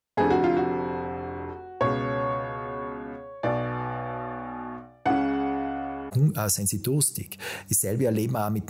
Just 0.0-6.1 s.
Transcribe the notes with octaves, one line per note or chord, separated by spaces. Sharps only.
F1 F2 D3 G#4
F#4
F4
F#4
C#2 B2 C#5
B1 B2 D5
C#2 C#3 F#5